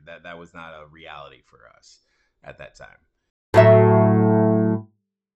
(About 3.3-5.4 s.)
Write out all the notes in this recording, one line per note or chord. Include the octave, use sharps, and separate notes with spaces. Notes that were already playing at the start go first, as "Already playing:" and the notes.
A2 F#3 E5